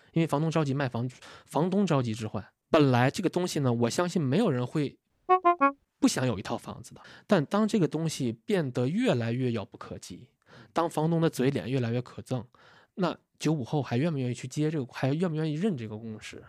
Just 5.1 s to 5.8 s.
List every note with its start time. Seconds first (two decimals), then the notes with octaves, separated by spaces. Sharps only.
5.30 F#4
5.45 F4
5.61 C#4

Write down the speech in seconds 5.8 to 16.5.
不想有一套房子的。但当这个东西变得越来越遥不可及。当房东的嘴脸越来越可憎，那九五后还愿不愿意去接这个，还愿不愿意认这个共识？